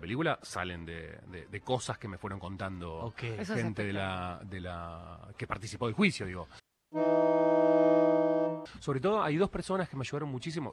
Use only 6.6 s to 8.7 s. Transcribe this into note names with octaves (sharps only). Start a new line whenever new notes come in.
E3 D#4